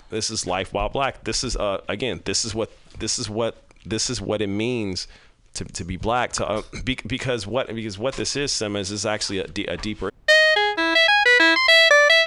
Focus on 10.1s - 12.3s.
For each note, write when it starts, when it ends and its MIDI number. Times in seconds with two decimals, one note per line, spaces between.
10.29 10.53 75
10.56 10.71 68
10.78 10.94 64
10.95 11.04 76
11.08 11.24 80
11.26 11.38 71
11.40 11.54 64
11.56 11.66 84
11.68 11.89 76
11.91 12.07 74
12.10 12.22 76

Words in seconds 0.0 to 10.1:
This is life while black. This is uh again, this is what this is what this is what it means to, to be black. To uh, be, because what because what this is, Simmons, is actually a, a deeper